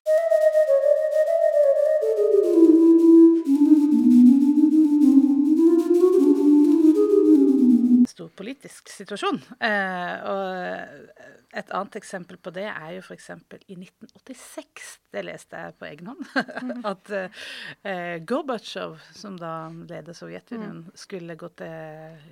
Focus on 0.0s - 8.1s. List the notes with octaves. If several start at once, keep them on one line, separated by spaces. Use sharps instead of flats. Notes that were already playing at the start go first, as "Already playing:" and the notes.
D#5
E5
D#5
D#5
D#5
C#5
D5
D#5
D#5
E5
D#5
D5
C#5
D5
D#5
A4
G#4
G4
F4
E4
D#4
E4
E4
C#4
D4
D#4
D4
A#3
B3
B3
C#4
D4
D#4
D#4
D4
C4
C#4
D4
D#4
E4
F4
F4
F4
F#4
G4
C#4
D4
D4
F4
E4
D#4
G#4
G4
D#4
C#4
C4
B3
A#3
B3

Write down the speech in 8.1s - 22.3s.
stor politisk situasjon. og et annet eksempel på det er jo f.eks. i 1986, det leste jeg på egen hånd, at at Gorbatsjov, som da ledet Sovjetunionen, mm. skulle gå til